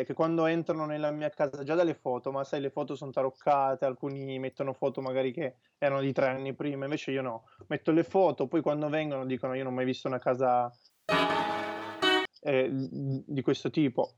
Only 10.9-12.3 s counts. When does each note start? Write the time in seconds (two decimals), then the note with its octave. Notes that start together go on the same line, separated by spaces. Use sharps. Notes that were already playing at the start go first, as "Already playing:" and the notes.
11.09 F2 G#3 D#5
11.30 G#2
12.02 D#4 F#4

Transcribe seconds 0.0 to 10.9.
Che quando entrano nella mia casa già dalle foto, ma sai le foto sono taroccate, alcuni mettono foto magari che erano di tre anni prima, invece io no, metto le foto, poi quando vengono dicono io non ho mai visto una casa